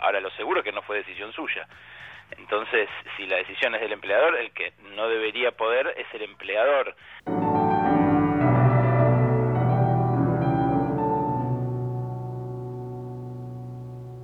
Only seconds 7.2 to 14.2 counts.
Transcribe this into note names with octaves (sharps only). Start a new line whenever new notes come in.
A1 G2 F#3 A3 F#5
A5
G5
G5
A1 G2 D3 F#5
B1 B2 G3 E5
D5
E5
D5
B1 B2 A3 E5
E2 B2 G3 F#5
G5
C#2 C#3 E3 G3
G5
F#2 D3 A3
A5
B2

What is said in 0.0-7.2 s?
Ahora, lo seguro que no fue decisión suya. Entonces, si la decisión es del empleador, el que no debería poder es el empleador.